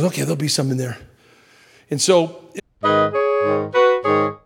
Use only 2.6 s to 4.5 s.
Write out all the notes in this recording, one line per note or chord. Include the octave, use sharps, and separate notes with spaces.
G#2 D#3 B4 D#5
G#4 C#5
G#2 D#3
F#4 B4
G#2 D#3 G#4 C#5